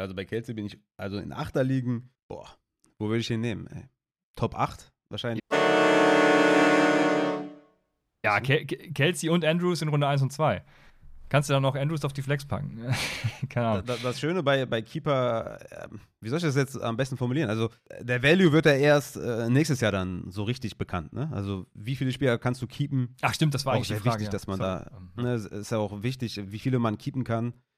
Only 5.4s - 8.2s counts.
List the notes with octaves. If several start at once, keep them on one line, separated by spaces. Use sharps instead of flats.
D3 D#3 F#3 A3 D4 D#4